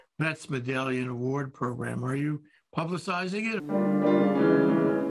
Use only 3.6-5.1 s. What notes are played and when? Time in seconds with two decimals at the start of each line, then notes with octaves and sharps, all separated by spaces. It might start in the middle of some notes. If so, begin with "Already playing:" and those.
Already playing: D3
3.69 G3 A#3 D4 F4
3.86 D3
4.02 G3 A#3 D4 F4
4.18 C#3
4.35 E3 G#3 C#4
4.52 C#3
4.68 E3 G#3 C#4
4.85 E3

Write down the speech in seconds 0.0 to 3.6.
Vets Medallion Award program? Are you publicizing it?